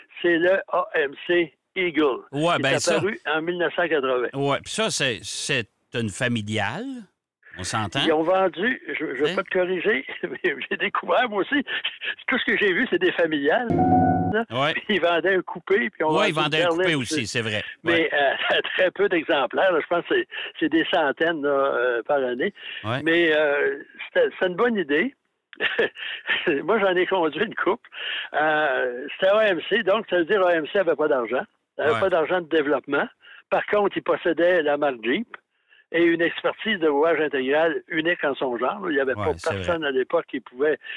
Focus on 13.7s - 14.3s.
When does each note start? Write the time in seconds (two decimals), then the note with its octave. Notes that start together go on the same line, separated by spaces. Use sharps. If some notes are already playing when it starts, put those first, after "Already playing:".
Already playing: G#1 F#2 F3 B3 F5
13.78 F#5
13.92 F#5
14.02 F5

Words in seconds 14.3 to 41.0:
Là. Ouais. Ils vendaient un coupé. Puis on Ouais, ils vendaient un coupé aussi. c'est vrai. Mais euh, très peu d'exemplaires. Je pense que c'est- des centaines là, euh, par année. Ouais. Mais euh, c'était c'est une bonne idée. Moi, j'en ai conduit une coupe. Euh, c'était AMC, donc ça veut dire AMC n'avait pas d'argent. N'avait pas d'argent de développement. Par contre, il possédait la marque Jeep et une expertise de rouage intégral unique en son genre. Il n'y avait Ouais, pas personne à l'époque qui pouvait